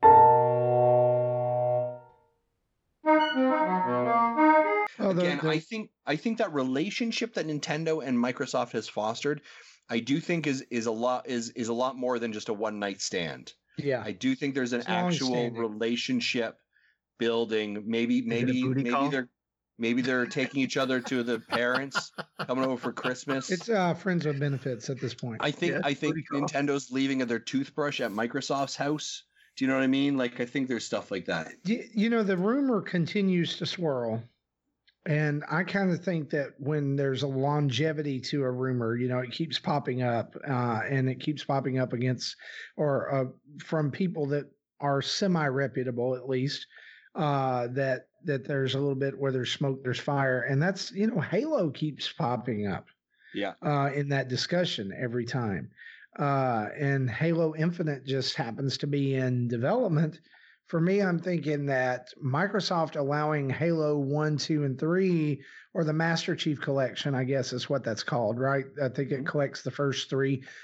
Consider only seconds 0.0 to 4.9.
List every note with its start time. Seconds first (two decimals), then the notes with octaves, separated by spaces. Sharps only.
0.03 B2 A#4 A5
3.06 D#4
3.19 F#6
3.35 C4
3.50 D#4
3.64 F#3
3.84 B2
4.04 A#3
4.36 D#4
4.64 G#4